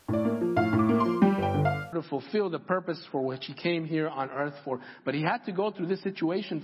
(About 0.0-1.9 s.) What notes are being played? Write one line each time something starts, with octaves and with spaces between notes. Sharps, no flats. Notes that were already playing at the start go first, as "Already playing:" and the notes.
A2 D5
A#3
F3
A2 F5
A2
D6
A#3
C6
F3
G3 G5
G1 G5
D3
F5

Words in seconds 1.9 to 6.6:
to fulfill the purpose for which he came here on earth for. But he had to go through this situation